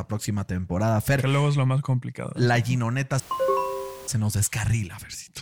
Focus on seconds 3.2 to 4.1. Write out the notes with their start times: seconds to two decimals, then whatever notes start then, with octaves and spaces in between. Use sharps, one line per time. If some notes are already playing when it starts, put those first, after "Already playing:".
3.31 C6
3.40 C5
3.48 G4
3.57 B5